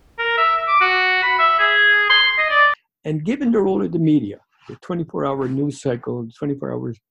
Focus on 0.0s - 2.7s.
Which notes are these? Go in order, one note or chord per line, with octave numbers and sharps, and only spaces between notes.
A#4
E5
D6
F#4
B5
E5
G#4
C6
D#5
D5